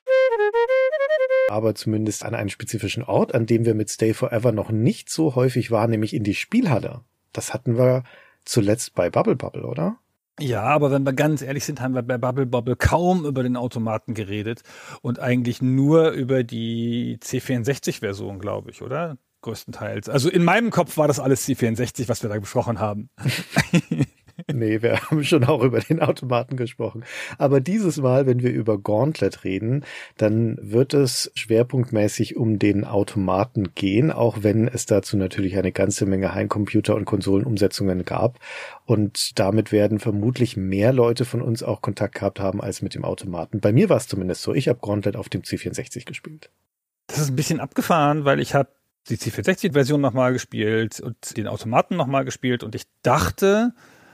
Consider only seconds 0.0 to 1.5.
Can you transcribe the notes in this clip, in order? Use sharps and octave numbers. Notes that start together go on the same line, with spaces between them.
C5
A#4
G#4
A#4
C5
D#5
C#5
D#5
C5
C5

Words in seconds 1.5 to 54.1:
aber zumindest an einen spezifischen Ort, an dem wir mit Stay Forever noch nicht so häufig waren, nämlich in die Spielhalle. Das hatten wir zuletzt bei Bubble Bubble, oder? Ja, aber wenn wir ganz ehrlich sind, haben wir bei Bubble Bubble kaum über den Automaten geredet und eigentlich nur über die C64-Version, glaube ich, oder? größtenteils. Also in meinem Kopf war das alles C64, was wir da besprochen haben. nee, wir haben schon auch über den Automaten gesprochen. Aber dieses Mal, wenn wir über Gauntlet reden, dann wird es schwerpunktmäßig um den Automaten gehen, auch wenn es dazu natürlich eine ganze Menge Heimcomputer- und Konsolenumsetzungen gab. Und damit werden vermutlich mehr Leute von uns auch Kontakt gehabt haben als mit dem Automaten. Bei mir war es zumindest so. Ich habe Gauntlet auf dem C64 gespielt. Das ist ein bisschen abgefahren, weil ich habe die C64-Version nochmal gespielt und den Automaten nochmal gespielt und ich dachte,